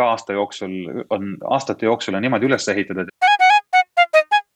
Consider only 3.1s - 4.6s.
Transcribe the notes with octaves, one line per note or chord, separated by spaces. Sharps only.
F#5
G#5
F#5
G#5
F#5
F5
D#5
G#5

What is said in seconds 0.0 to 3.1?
ka aasta jooksul, on aastate jooksul on niimoodi üles ehitatud,